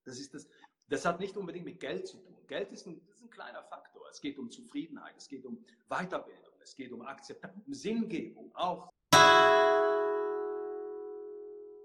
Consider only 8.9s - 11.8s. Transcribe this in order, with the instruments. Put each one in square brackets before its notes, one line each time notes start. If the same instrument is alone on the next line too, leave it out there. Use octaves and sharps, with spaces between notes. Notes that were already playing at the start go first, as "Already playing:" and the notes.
[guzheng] E4 F#4 G#4